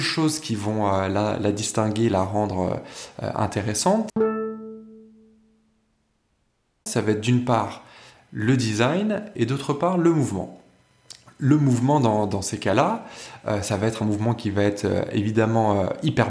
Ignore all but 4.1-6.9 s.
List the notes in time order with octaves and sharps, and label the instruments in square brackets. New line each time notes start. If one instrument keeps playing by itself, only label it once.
[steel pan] A3 A4